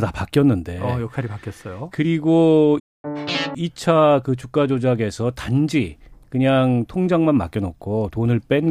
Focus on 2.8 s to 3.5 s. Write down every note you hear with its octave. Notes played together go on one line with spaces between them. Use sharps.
D3
F3
E3 C#4